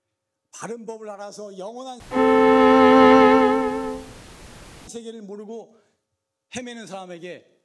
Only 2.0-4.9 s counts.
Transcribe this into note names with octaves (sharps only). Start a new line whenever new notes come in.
C4 A4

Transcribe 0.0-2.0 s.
바른 법을 알아서 영원한